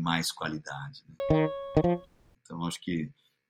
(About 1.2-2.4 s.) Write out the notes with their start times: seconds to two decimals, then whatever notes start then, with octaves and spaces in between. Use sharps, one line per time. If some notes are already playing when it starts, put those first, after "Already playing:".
Already playing: C#5
1.30 D#3
1.77 D#3
1.84 F3